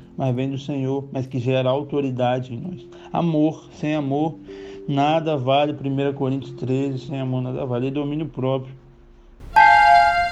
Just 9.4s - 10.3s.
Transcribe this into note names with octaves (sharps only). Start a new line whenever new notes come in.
F5 G#5 A5 G6 B6 C7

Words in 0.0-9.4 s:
mas vem do Senhor, mas que gera autoridade em nós. Amor, sem amor, nada vale. 1 Coríntios 13, sem amor nada vale. E domínio próprio,